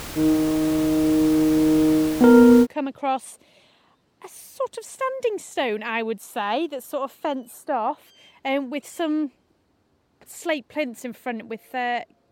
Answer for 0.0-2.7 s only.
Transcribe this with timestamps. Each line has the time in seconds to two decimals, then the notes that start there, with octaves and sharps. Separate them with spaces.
0.16 D#3
2.21 B3 A#4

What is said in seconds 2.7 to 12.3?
come across a sort of standing stone, I would say, that's sort of fenced off, and um, with some slate plinths in front with uh,